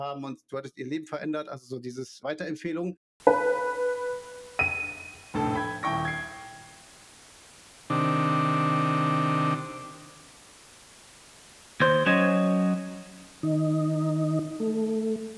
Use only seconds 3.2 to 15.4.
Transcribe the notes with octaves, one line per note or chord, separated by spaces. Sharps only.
B4
D#7
F1 A#1 A2 A4 A5
G5 B5 G#6
D#1 E4 G5 C#6 A#6
G#6 C7
C3 D#3 D4
D#2 C5
F#3 C#4 C#5 D#5
D#3 D#4
A3